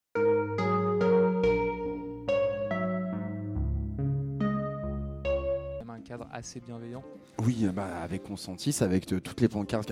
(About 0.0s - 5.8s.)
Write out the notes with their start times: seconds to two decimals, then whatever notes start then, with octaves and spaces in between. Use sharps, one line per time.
0.15 G#2 A#4
0.58 F#3 G#4
1.01 F#3 A#4
1.43 A#1 A#4
1.85 A#1
2.28 G#2 C#5
2.71 F#3 E5
3.13 G#2
3.55 C#2
3.99 C#3
4.40 G#3 D#5
4.83 C#2
5.25 C#2 C#5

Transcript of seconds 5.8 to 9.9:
même un cadre assez bienveillant. Oui, bah, avec Consentis, avec toutes les pancartes.